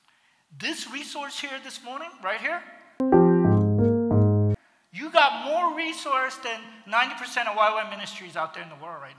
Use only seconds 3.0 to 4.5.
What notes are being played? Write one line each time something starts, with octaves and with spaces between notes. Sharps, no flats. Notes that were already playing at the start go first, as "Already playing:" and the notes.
Already playing: C4
F3 G4
G#2
A#3
G#2